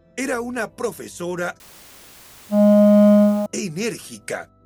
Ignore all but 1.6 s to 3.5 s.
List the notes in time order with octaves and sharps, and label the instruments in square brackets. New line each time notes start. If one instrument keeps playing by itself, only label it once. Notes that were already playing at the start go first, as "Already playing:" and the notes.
[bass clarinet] G#3